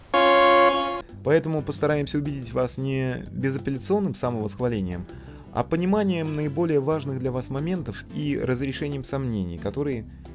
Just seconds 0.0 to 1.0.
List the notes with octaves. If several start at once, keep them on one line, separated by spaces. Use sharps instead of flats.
C#4 F4 C#5